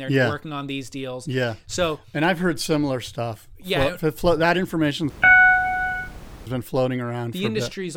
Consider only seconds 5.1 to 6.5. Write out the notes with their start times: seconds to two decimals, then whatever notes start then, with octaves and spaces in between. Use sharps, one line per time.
5.24 F#5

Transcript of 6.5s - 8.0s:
been floating around. the for a bit. industry's